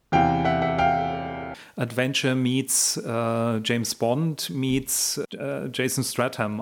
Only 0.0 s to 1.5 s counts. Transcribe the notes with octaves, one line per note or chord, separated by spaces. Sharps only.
E2 C3 E3 F5 G5
E5 F#5
E5 F#5
F5 G5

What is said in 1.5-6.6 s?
Adventure meets äh, James Bond meets äh, Jason Stratham.